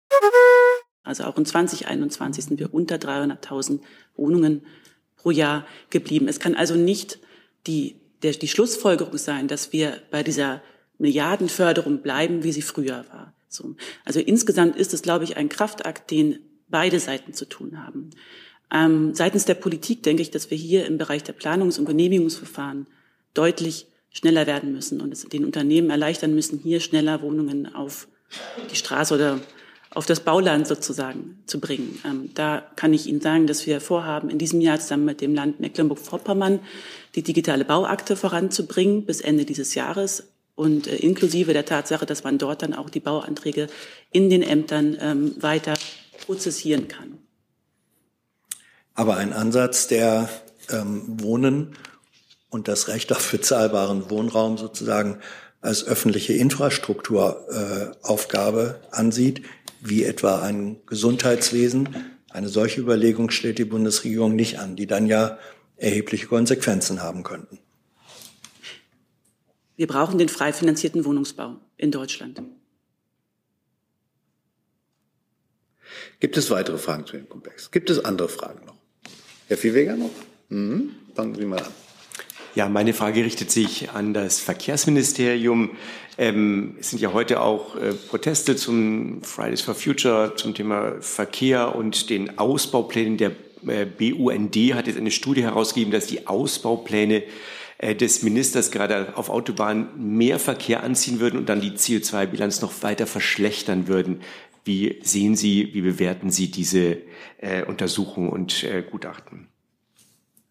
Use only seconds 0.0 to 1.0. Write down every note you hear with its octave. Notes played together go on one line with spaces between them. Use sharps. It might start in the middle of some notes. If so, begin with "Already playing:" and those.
C#5
G#4
B4